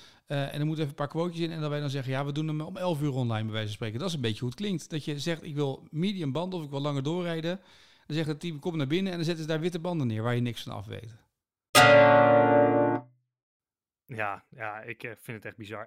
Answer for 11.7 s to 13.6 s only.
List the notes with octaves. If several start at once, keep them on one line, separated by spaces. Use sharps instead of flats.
A#2 D3 C#4 D#5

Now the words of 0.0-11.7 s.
En er moeten even een paar quotejes in. En dan wij dan zeggen, ja, we doen hem om 11 uur online bij wijze van spreken. Dat is een beetje hoe het klinkt. Dat je zegt, ik wil medium banden of ik wil langer doorrijden. Dan zegt het team, kom naar binnen en dan zetten ze daar witte banden neer waar je niks van af weet.